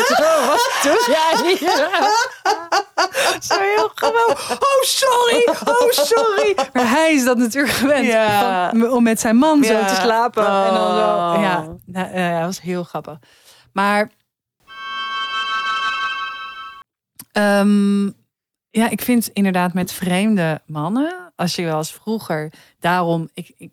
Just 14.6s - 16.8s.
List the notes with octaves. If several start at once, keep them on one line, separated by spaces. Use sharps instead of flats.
C#6 E6 G6